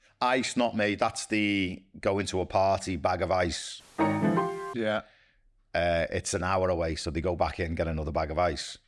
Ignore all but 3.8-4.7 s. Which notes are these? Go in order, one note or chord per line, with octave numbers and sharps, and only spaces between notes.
G#1 D#3 D#4 C#5 A#5 C#7
D3 E3 F3
F4 G4 C6